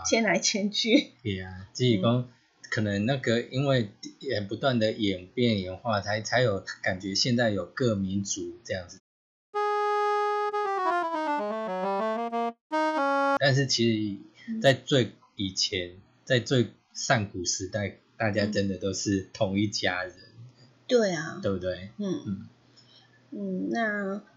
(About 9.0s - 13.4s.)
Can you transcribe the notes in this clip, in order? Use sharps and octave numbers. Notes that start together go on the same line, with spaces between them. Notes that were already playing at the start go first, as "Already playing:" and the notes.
G#4
G#4
G4
F#4
E4
F4
E4
D#4
D4
G#3
A3
F#3
G3
A3
A#3
A#3
D#4
C#4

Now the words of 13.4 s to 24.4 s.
但是其实，在最以前，在最上古时代，大家真的都是同一家人。对啊。对不对？嗯嗯嗯，那。